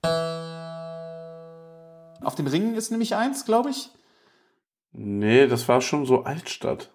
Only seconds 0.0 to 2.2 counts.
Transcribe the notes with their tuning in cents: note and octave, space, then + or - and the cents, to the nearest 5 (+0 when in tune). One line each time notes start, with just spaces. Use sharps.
E3 -5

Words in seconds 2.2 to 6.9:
Auf den Ringen ist nämlich eins, glaube ich. Nee, das war schon so Altstadt.